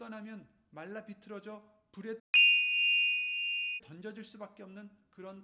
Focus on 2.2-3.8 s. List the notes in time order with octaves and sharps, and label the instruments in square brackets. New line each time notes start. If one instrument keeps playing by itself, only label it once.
[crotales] D#7 F7